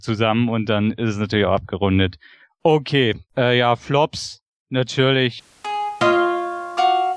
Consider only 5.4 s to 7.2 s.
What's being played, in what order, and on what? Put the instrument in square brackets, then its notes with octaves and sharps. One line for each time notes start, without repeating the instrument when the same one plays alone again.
[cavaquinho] G#4
[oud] F4 D#5 [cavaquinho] C#5
[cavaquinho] F#4 F5 D6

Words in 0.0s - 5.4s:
zusammen und dann ist es natürlich auch abgerundet. Okay, äh, ja, Flops, natürlich,